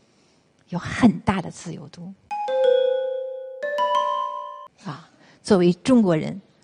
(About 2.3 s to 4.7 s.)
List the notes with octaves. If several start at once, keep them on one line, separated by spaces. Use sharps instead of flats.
G#5
C5
B4
D5
B5
C6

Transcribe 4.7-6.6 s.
啊！作为中国人，